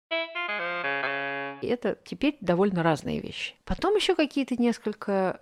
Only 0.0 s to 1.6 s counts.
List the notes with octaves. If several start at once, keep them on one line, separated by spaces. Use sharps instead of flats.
E4
F4
G#3
F3
C#3
C3
C#3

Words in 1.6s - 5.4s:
это теперь довольно разные вещи. Потом еще какие-то несколько